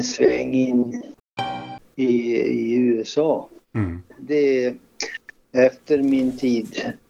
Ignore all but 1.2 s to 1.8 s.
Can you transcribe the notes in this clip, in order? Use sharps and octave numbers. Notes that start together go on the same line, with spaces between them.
B1 G5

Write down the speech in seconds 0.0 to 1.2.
sväng in